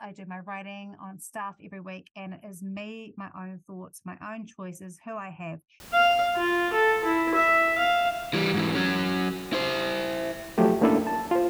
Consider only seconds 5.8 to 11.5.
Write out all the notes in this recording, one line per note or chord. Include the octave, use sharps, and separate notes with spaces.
F5
F4
A4
E4
E5
F5
E3 G3
G#2 E3
F#3 C#4
E4 C5
F3 F#3 A3 G4
A3 A#3 C#4 D4 E4 A4
A5
F4 C5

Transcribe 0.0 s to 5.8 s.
I do my writing on stuff every week, and it is me, my own thoughts, my own choices, who I have.